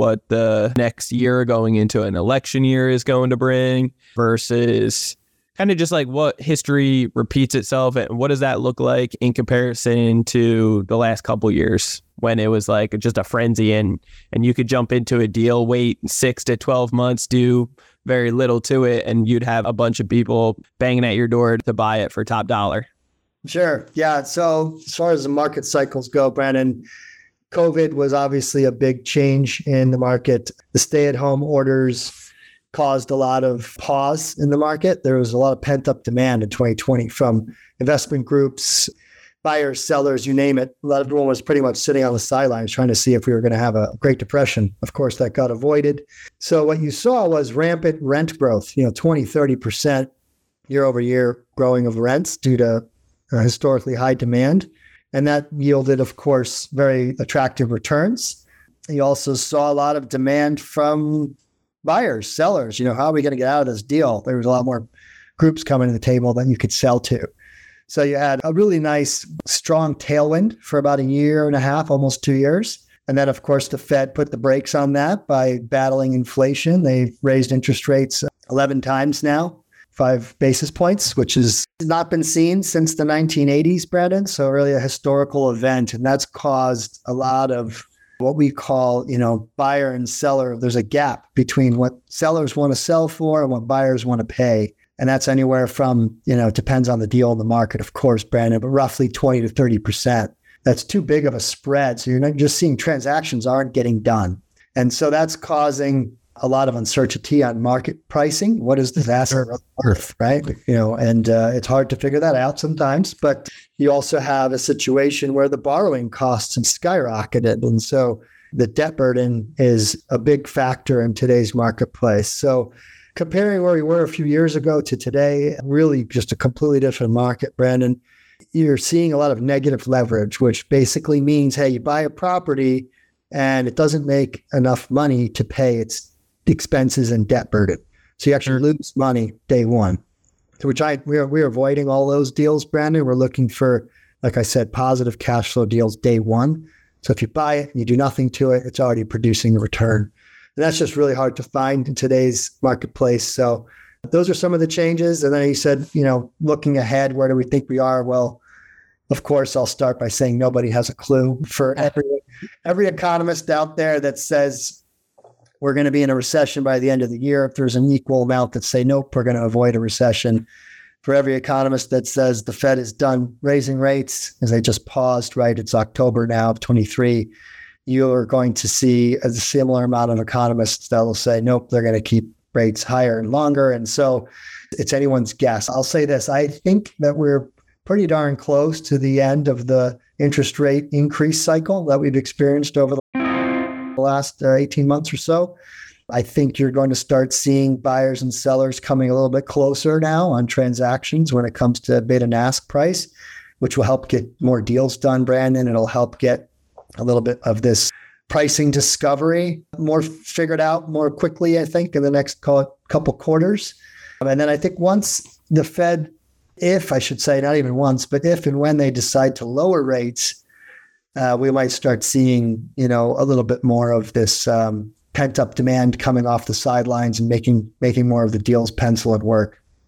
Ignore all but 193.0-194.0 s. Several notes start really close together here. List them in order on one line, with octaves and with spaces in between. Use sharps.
C4 E4 D#5 F4 C5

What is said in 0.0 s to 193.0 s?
what the next year going into an election year is going to bring versus kind of just like what history repeats itself and what does that look like in comparison to the last couple years when it was like just a frenzy and and you could jump into a deal wait 6 to 12 months do very little to it and you'd have a bunch of people banging at your door to buy it for top dollar sure yeah so as far as the market cycles go brandon covid was obviously a big change in the market the stay at home orders caused a lot of pause in the market. There was a lot of pent up demand in 2020 from investment groups, buyers, sellers, you name it. Everyone was pretty much sitting on the sidelines trying to see if we were going to have a Great Depression. Of course, that got avoided. So what you saw was rampant rent growth, you know, 20, 30% year over year growing of rents due to Uh, historically high demand. And that yielded, of course, very attractive returns. You also saw a lot of demand from buyers, sellers. You know, how are we going to get out of this deal? There was a lot more groups coming to the table that you could sell to. So you had a really nice, strong tailwind for about a year and a half, almost two years. And then, of course, the Fed put the brakes on that by battling inflation. They've raised interest rates 11 times now, five basis points, which has not been seen since the 1980s, Brandon. So, really a historical event. And that's caused a lot of what we call, you know, buyer and seller. There's a gap between what sellers want to sell for and what buyers want to pay. And that's anywhere from, you know, it depends on the deal in the market, of course, Brandon, but roughly 20 to 30%. That's too big of a spread. So you're not just seeing transactions aren't getting done. And so that's causing a lot of uncertainty on market pricing. What is this asset worth, right? You know, and uh, it's hard to figure that out sometimes. But you also have a situation where the borrowing costs have skyrocketed, and so the debt burden is a big factor in today's marketplace. So comparing where we were a few years ago to today, really just a completely different market, Brandon. You're seeing a lot of negative leverage, which basically means, hey, you buy a property and it doesn't make enough money to pay its expenses and debt burden. So you actually lose money day one. So which I we're we're avoiding all those deals, Brandon. We're looking for, like I said, positive cash flow deals day one. So if you buy it and you do nothing to it, it's already producing a return. And that's just really hard to find in today's marketplace. So those are some of the changes. And then he said, you know, looking ahead, where do we think we are? Well, of course, I'll start by saying nobody has a clue. For every every economist out there that says we're going to be in a recession by the end of the year. If there's an equal amount that say, nope, we're going to avoid a recession. For every economist that says the Fed is done raising rates, as they just paused, right? It's October now of 23. You are going to see a similar amount of economists that will say, nope, they're going to keep rates higher and longer. And so it's anyone's guess. I'll say this I think that we're pretty darn close to the end of the interest rate increase cycle that we've experienced over the